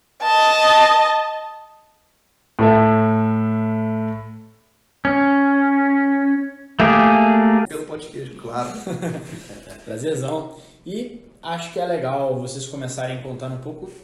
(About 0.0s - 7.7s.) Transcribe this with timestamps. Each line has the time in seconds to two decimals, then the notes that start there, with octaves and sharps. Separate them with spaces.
0.22 D#5 A5
2.59 A2 A4 E5
5.05 C#4
6.80 A3 A#3 G4 G#4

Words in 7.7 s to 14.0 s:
pelo podcast, claro. Prazerzão. E acho que é legal vocês começarem contando um pouco